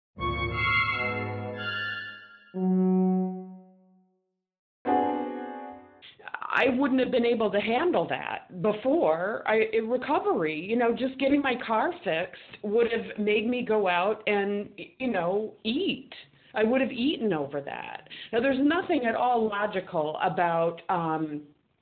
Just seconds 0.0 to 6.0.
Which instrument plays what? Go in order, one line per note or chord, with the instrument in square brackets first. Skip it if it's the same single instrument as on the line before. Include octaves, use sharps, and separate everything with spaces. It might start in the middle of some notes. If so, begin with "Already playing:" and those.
[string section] G#1 D2 A#2 F3 C#6
C#6 E6 F6 C7
G#2 B2
F6 F#6 G#6 A6
[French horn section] F#3
[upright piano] B3 C4 D4 F#4 G#4